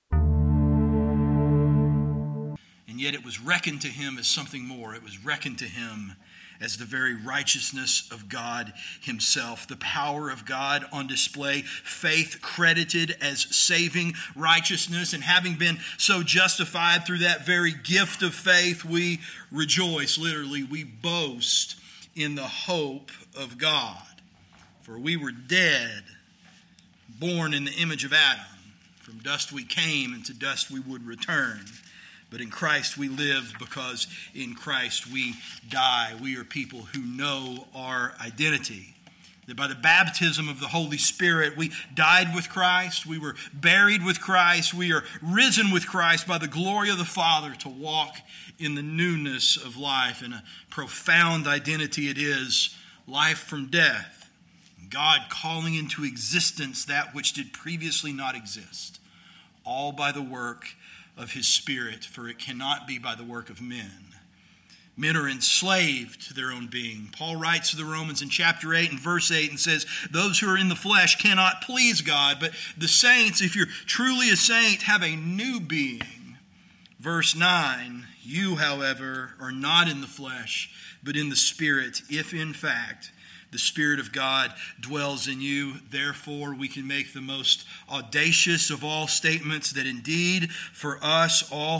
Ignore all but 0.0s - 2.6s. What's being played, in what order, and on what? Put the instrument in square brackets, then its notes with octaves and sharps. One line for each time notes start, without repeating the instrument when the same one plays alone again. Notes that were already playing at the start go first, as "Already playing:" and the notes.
[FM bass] D#2 [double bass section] D3 A3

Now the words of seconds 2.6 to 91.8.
and yet it was reckoned to him as something more. It was reckoned to him as the very righteousness of God Himself, the power of God on display, faith credited as saving righteousness, and having been so justified through that very gift of faith, we rejoice. Literally, we boast in the hope of God. For we were dead born in the image of Adam. From dust we came, and to dust we would return. But in Christ we live because in Christ we die. We are people who know our identity. That by the baptism of the Holy Spirit, we died with Christ, we were buried with Christ, we are risen with Christ by the glory of the Father to walk in the newness of life. And a profound identity it is life from death God calling into existence that which did previously not exist, all by the work of his Spirit, for it cannot be by the work of men. Men are enslaved to their own being. Paul writes to the Romans in chapter 8 and verse 8 and says, Those who are in the flesh cannot please God, but the saints, if you're truly a saint, have a new being. Verse 9, You, however, are not in the flesh, but in the Spirit, if in fact the Spirit of God dwells in you. Therefore, we can make the most audacious of all statements that indeed for us all